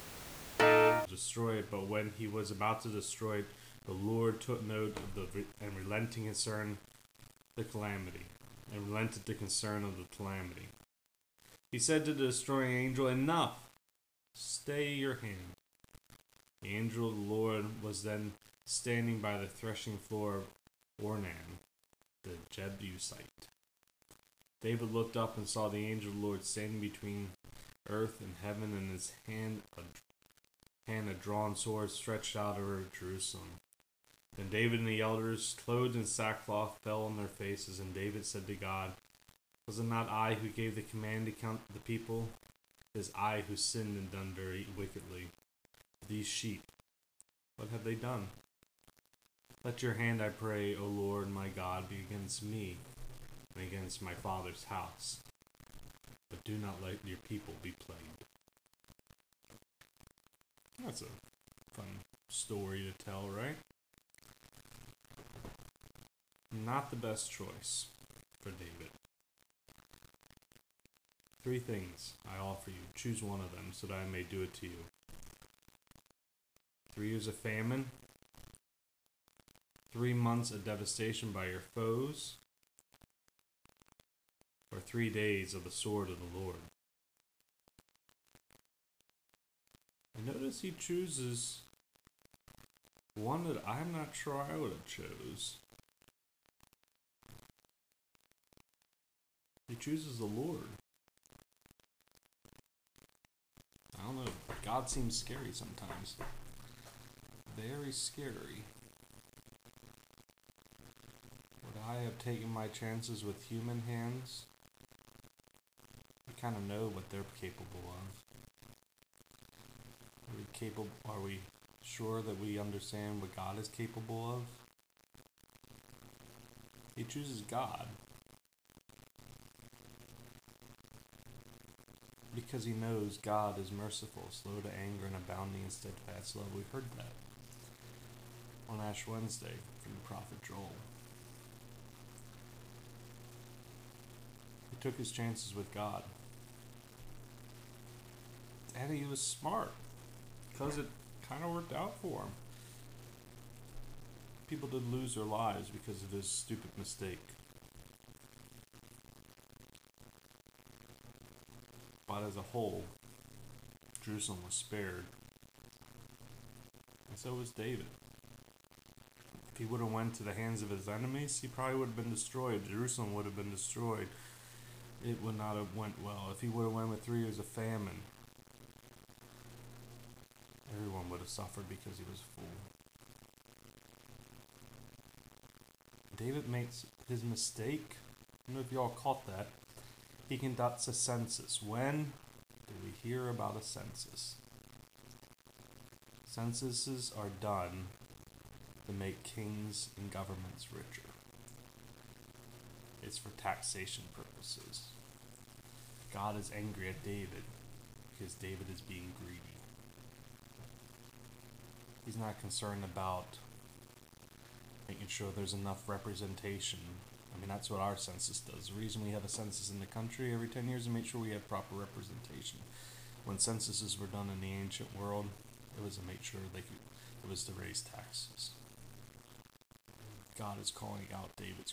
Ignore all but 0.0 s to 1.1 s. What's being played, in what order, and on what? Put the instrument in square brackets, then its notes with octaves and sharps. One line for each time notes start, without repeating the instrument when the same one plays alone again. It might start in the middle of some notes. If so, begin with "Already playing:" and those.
[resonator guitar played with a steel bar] A#2 [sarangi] D#4 [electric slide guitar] A4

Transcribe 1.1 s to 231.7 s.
destroy it, but when he was about to destroy it, the Lord took note of the and relenting concern the calamity, and relented the concern of the calamity. He said to the destroying angel, Enough! Stay your hand. The angel of the Lord was then standing by the threshing floor of Ornan, the Jebusite. David looked up and saw the angel of the Lord standing between earth and heaven, and his hand a, hand a drawn sword stretched out over Jerusalem. Then David and the elders, clothed in sackcloth, fell on their faces, and David said to God, Was it not I who gave the command to count the people? It is I who sinned and done very wickedly. These sheep, what have they done? Let your hand, I pray, O Lord my God, be against me against my father's house. But do not let your people be plagued. That's a fun story to tell, right? Not the best choice for David. Three things I offer you. Choose one of them so that I may do it to you. Three years of famine, three months of devastation by your foes, or three days of the sword of the Lord. I notice he chooses One that I'm not sure I would have chose. He chooses the Lord. I don't know. God seems scary sometimes. Very scary. Would I have taken my chances with human hands? Kind of know what they're capable of. Are we capable? Are we sure that we understand what God is capable of? He chooses God. Because he knows God is merciful, slow to anger, and abounding in steadfast love. We heard that on Ash Wednesday from the prophet Joel. He took his chances with God. And he was smart because it kind of worked out for him. People did lose their lives because of his stupid mistake. But as a whole, Jerusalem was spared. And so was David. If he would have went to the hands of his enemies, he probably would have been destroyed. Jerusalem would have been destroyed. It would not have went well. If he would have went with three years of famine, everyone would have suffered because he was a fool. David makes his mistake. I don't know if y'all caught that. He conducts a census. When do we hear about a census? Censuses are done to make kings and governments richer. It's for taxation purposes. God is angry at David because David is being greedy. He's not concerned about making sure there's enough representation I mean, that's what our census does. The reason we have a census in the country every 10 years is to make sure we have proper representation. When censuses were done in the ancient world, it was to make sure they could, it was to raise taxes. God is calling out David's